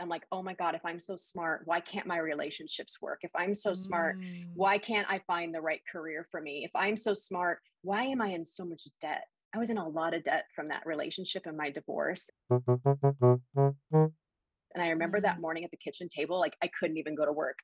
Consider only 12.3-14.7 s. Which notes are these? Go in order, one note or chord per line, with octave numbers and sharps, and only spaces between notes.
B2
B2
C#3
C#3
B2
C#3
D#3